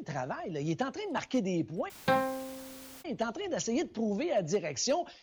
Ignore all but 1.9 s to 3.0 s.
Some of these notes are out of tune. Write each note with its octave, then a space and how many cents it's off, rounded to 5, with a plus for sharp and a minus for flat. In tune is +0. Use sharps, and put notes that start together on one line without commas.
C4 +15